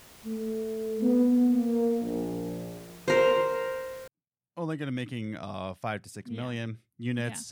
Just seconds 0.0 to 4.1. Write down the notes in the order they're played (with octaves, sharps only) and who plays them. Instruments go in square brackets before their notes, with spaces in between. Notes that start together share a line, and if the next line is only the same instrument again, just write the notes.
[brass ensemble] A3
B3
A#3
A#1
[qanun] A#4 C5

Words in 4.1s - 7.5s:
only going to making uh, five to six Yeah. million units.